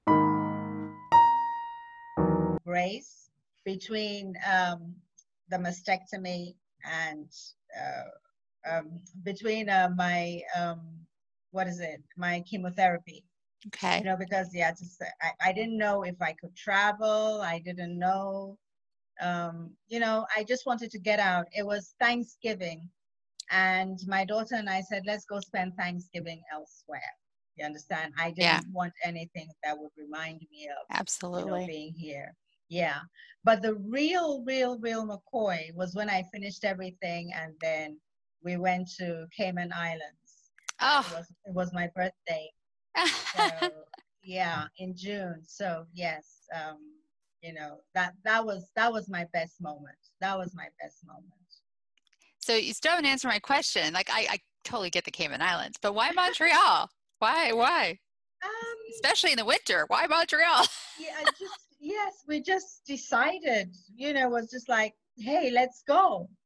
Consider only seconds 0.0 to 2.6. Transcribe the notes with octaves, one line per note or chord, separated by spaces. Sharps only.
G#2 D#3 A#3 B5
A#5
E2 D#3 F#3